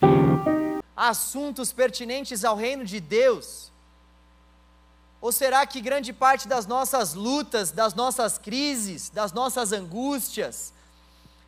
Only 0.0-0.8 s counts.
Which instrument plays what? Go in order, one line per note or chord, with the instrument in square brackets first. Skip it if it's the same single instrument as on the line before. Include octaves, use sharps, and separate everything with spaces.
[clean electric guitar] D#2 C#3 F3 [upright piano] G4
[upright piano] D#4